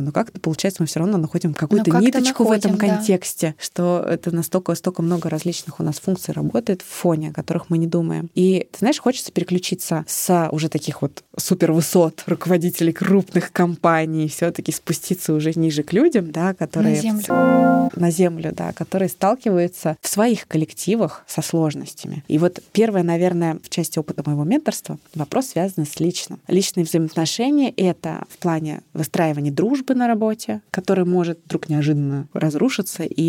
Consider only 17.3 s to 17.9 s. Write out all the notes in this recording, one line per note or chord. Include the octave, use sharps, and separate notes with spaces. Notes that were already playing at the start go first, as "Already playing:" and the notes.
Already playing: A#2 F3 C4 F4 F5